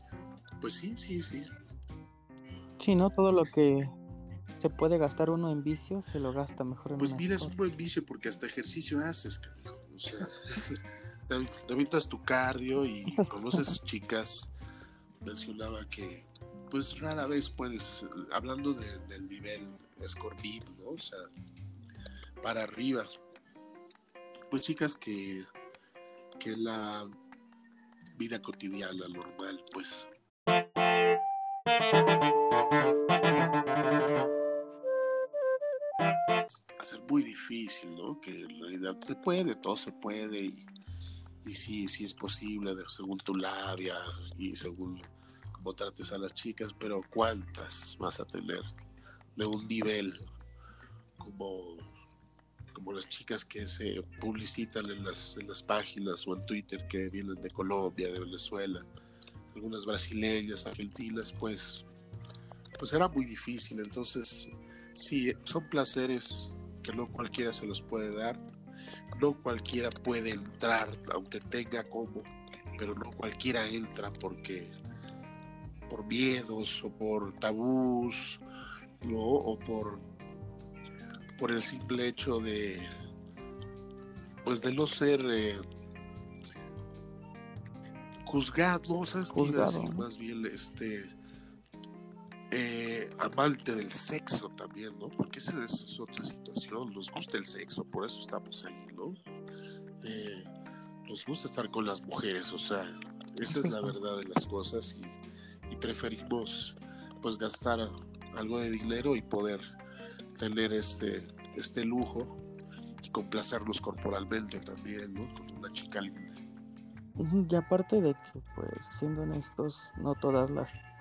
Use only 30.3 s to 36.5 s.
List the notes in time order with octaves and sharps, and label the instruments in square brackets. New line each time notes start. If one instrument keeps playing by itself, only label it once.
[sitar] F3 A3
[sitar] F3 A3 [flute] G5
[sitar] A#3
A3
[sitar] E3 G3 [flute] A5
[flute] A#5
[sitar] E3 G3 [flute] A5
[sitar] D3
A#2
D3
C3
[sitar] F3 A3 [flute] G5
[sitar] E3 G3
[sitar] D3 [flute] A5
[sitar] C3 E3
[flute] A5
[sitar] D3
[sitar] C3 [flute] F5
[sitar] D3
C3
[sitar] D3 [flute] E5
[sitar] C3
[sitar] D3 [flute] D5
[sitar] C3
[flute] C5
D5
C5
D5
C5
D5
G5
[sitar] E3 G3 [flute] F5
[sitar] F3 A3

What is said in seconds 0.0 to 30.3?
pues sí, sí, sí, Sí, ¿no? Todo lo que se puede gastar uno en vicio, se lo gasta mejor en pues mira, es un buen vicio porque hasta ejercicio haces, canijo. o sea, te, te tu cardio y conoces chicas, mencionaba que pues rara vez puedes, hablando de- del nivel Scorbib, ¿no? O sea, para arriba, pues chicas que, que la vida cotidiana normal, pues